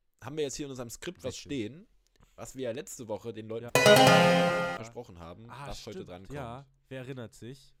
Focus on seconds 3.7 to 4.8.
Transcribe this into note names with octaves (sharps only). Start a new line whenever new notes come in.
B4
G#3
C4
F3